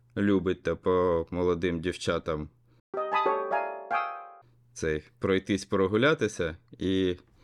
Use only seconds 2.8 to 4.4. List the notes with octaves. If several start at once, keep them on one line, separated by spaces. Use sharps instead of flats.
G4 D#5
G#5 A5 B5 D#6
G4 A4 C#5
D5 E5 F5 G#5 A#5
F5 G5 G#5 C#6 D#6 E6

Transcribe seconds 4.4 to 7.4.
цей пройтись прогулятися, і